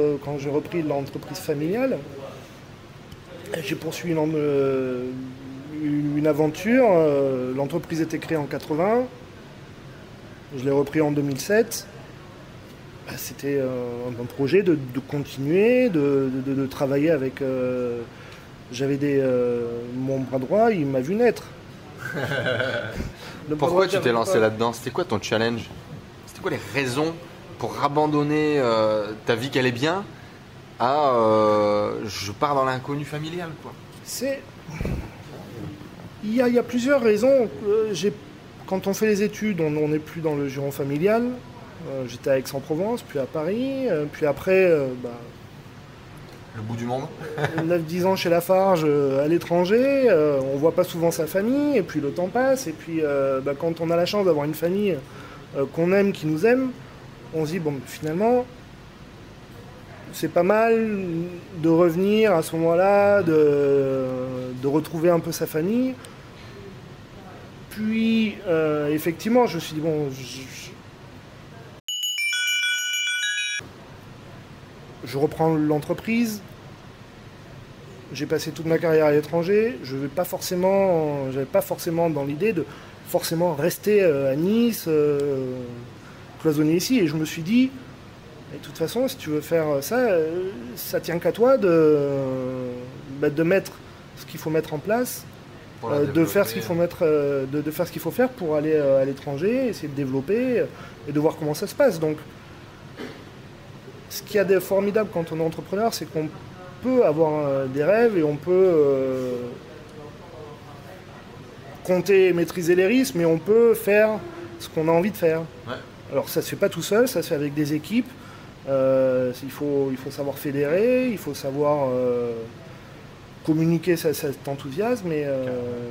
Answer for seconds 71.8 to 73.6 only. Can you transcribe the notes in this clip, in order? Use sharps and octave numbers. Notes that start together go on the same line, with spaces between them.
F#7
F#7
D7
F#6
F#7
F#6
F#7
F#7
F#6
G#6
D#7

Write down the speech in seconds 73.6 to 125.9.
reprends l'entreprise, j'ai passé toute ma carrière à l'étranger. Je vais pas forcément, j'avais pas forcément dans l'idée de forcément rester euh, à Nice, euh, cloisonner ici. Et je me suis dit, de toute façon, si tu veux faire ça, euh, ça tient qu'à toi de, bah, de mettre ce qu'il faut mettre en place, de faire ce qu'il faut mettre, de, faire ce qu'il faut faire pour aller à l'étranger, essayer de développer et de voir comment ça se passe. Donc, ce qu'il y a de formidable quand on est entrepreneur, c'est qu'on peut avoir euh, des rêves et on peut euh, compter et maîtriser les risques, mais on peut faire ce qu'on a envie de faire. Alors ça se fait pas tout seul, ça se fait avec des équipes. Euh, il, faut, il faut savoir fédérer, il faut savoir communiquer cet enthousiasme et,